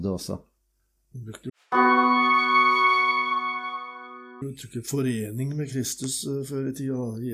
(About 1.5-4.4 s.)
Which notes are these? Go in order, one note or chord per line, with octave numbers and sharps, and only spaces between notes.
B3 F#4 C#6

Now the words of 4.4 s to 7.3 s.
uttrykket 'forening med Kristus' eh, før i tida.